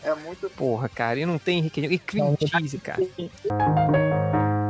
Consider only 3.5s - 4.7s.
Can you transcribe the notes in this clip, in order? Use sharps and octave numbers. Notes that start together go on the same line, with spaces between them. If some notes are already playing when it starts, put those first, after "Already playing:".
Already playing: G#2
G#5
D#3
F5
D#3
C#5
G#2
G#2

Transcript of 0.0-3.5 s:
É muito. Porra, cara, e não tem requeijão. E cream cheese, cara.